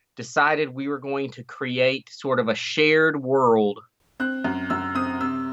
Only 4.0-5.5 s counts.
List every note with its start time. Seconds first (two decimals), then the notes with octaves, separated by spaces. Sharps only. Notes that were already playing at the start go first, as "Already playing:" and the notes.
4.20 C4 F#6
4.44 F#2
4.70 F#2 E6
4.95 C4 D#6
5.21 C3 E6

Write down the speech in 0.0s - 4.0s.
decided we were going to create sort of a shared world